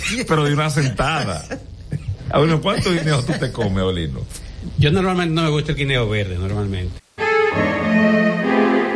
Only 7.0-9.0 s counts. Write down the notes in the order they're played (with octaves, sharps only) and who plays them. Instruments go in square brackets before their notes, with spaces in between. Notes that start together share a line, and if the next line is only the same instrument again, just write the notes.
[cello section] G#4 A4
E2 G#2 D4 C#5 D#5
F3 G#3 A3 D#5
A3 B3 C4 F4 G4 G#4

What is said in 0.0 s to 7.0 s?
pero de una sentada. A ver, ¿cuánto guineo tú te comes, Olino? Yo normalmente no me gusta el guineo verde, normalmente.